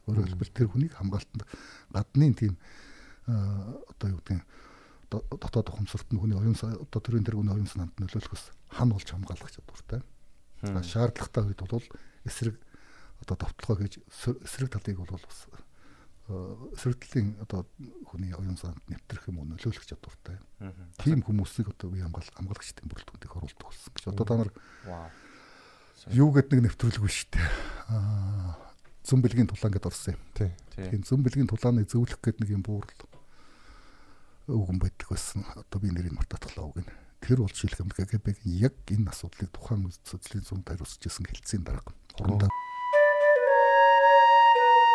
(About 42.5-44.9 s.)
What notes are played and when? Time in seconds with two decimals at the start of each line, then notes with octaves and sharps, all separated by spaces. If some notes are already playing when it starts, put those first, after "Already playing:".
Already playing: B5
42.93 D5
43.20 D5
43.36 B4
43.47 C#5 A#5
44.01 A#5
44.54 B4 A#5